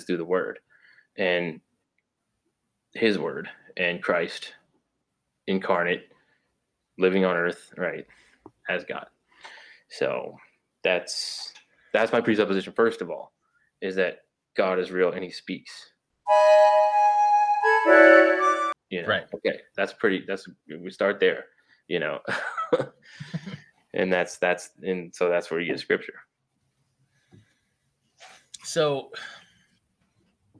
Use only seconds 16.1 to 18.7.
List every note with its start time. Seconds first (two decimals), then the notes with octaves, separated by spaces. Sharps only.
16.27 D#5 G#5 B5
16.90 G#5
17.61 A4 A5 B5 G#6
17.86 E4 F#4 C#5 D5
18.40 D6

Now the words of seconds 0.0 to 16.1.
through the word. And his word and christ incarnate living on earth right as god. So that's that's my presupposition first of all is that god is real and he speaks